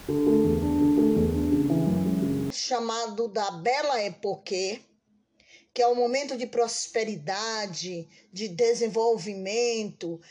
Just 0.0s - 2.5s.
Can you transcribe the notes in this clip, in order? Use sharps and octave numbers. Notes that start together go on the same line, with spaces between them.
D3
A3
E2
D4
D3
A3
E2
D4
C#3
E3
F#2
G#3
C#3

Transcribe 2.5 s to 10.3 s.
chamado da Bela Époque, que é um momento de prosperidade, de desenvolvimento,